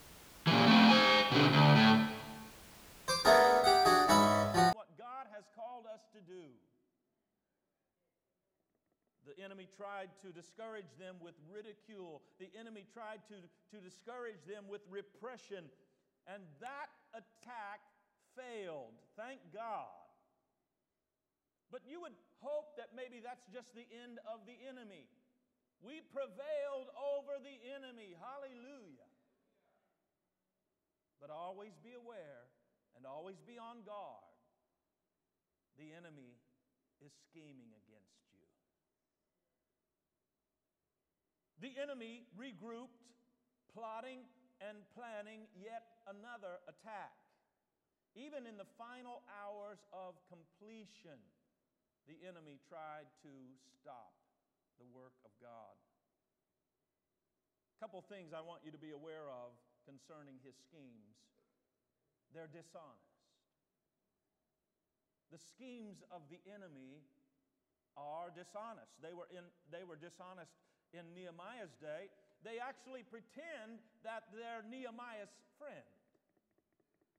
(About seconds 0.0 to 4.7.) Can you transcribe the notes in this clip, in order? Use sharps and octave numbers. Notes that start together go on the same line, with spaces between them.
A#2 E3
A3 C4
C5 G#5
B2 D3
D2
A2
C5 C6 D6
A3 B3 D4 G#4 A#4
G4 F#5
D4 F#4 G#4
G#2 C#4 B4 E5 B5
F3 F#4